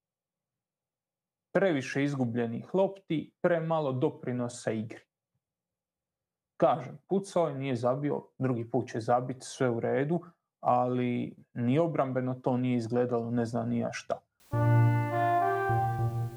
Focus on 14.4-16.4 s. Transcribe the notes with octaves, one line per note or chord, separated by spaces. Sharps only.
A#2 D4
F4
G4
A#2
A#2